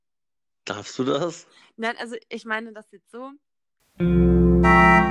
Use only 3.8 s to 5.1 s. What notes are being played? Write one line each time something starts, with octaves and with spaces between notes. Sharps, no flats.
C2 D3 F3
G#3 E5 G5 A#5 C#6